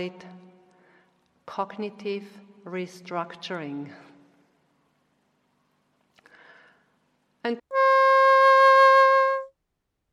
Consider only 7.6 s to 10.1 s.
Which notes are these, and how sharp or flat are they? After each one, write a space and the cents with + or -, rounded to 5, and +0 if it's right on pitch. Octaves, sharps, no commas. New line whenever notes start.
C5 +40